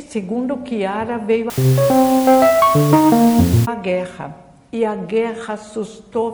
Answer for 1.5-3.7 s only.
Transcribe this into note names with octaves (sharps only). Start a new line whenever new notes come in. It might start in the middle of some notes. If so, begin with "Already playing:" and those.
C3
C#5
C4
C4
E5
C#6
D3
D#4
A#3
F2
A#2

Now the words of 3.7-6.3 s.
a guerra e a guerra assustou